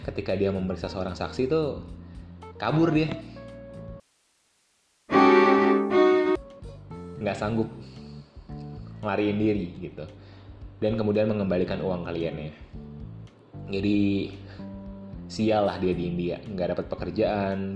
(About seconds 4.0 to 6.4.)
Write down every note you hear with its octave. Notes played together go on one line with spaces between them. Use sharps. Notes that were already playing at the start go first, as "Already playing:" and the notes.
G#3 C#4 D#4 F#4 G4 A4
D#4 F#4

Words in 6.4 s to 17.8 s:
nggak sanggup. Lariin diri gitu. Dan kemudian mengembalikan uang kaliannya. Jadi sial lah dia di India. Nggak dapat pekerjaan